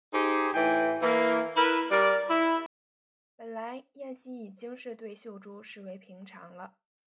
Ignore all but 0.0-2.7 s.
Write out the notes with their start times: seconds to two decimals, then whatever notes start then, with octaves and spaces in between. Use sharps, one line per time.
0.13 D#4 G4 G#4 C5
0.53 A2 E3 G5 G#5
1.02 E3 A#3
1.56 E4 A#4 B4
1.90 G3 A#4 D5
2.29 E4